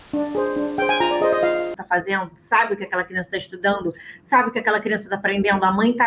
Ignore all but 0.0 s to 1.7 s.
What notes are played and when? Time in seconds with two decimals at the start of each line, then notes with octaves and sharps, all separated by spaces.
0.13 D4
0.35 G#4 C5
0.56 D4
0.78 G#4 C5 G5
0.89 G#5
1.00 F4 A#5
1.11 D5
1.21 G#4 C5 D#5
1.33 D#5
1.43 F4 F5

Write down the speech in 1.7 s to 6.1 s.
está fazendo, sabe o que aquela criança está estudando, sabe o que aquela criança está aprendendo, a mãe está